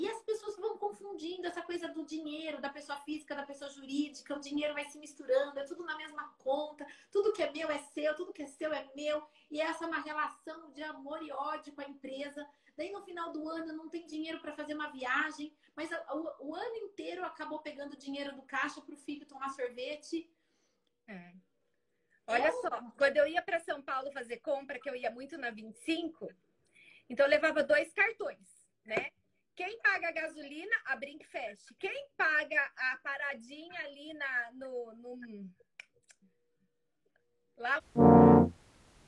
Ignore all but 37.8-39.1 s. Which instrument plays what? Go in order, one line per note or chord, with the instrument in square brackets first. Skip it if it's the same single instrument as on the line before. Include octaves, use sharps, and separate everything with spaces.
[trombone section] F2 D3 F#3 A#3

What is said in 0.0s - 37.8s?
e as pessoas vão confundindo essa coisa do dinheiro, da pessoa física, da pessoa jurídica, o dinheiro vai se misturando, é tudo na mesma conta, tudo que é meu é seu, tudo que é seu é meu, e essa é uma relação de amor e ódio com a empresa. Daí no final do ano não tem dinheiro para fazer uma viagem, mas o, o, ano inteiro acabou pegando dinheiro do caixa para o filho tomar sorvete. É. Olha só, quando eu ia para São Paulo fazer compra, que eu ia muito na 25, então eu levava dois cartões né? Quem paga a gasolina, a Brinkfest. Quem paga a paradinha ali na, no, no... Lá